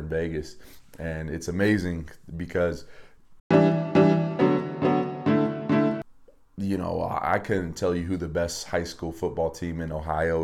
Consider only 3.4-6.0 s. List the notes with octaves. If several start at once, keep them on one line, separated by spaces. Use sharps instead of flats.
E3 G3 D4
E3 G3 D4
D3 F#3 B3
D3 F#3 B3
D3 A3 E4
D3 A3 E4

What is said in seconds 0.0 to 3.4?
in Vegas, and it's amazing because